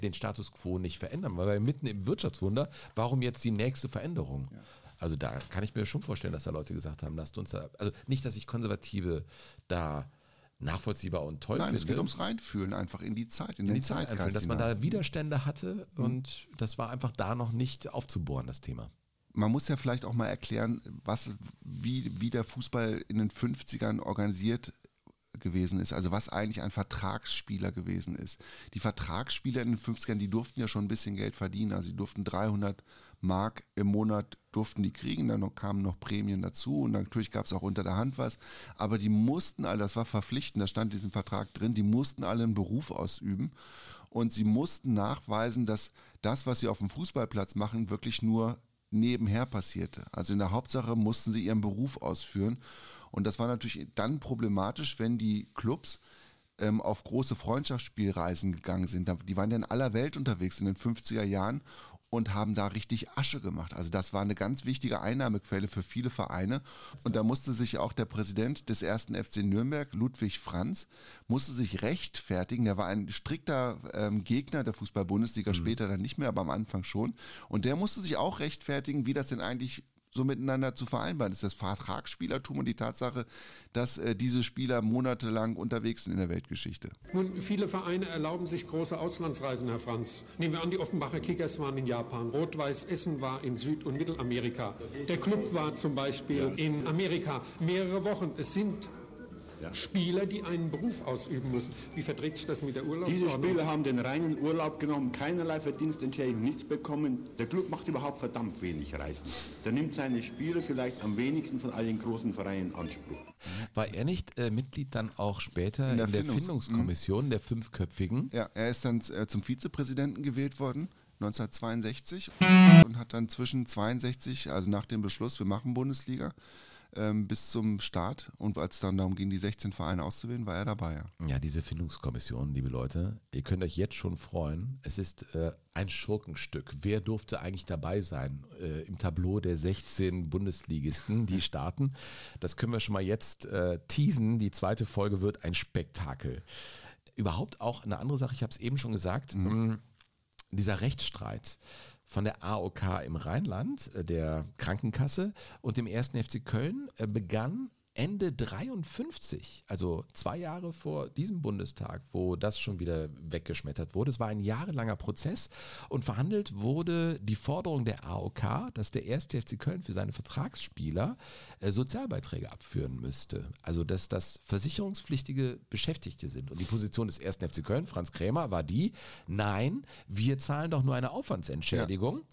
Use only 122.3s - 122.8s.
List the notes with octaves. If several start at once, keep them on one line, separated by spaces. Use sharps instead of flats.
F#3
E3